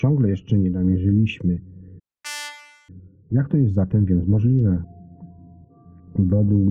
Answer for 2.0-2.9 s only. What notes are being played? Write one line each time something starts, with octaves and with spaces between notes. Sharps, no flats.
D4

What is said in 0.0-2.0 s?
ciągle jeszcze nie namierzyliśmy.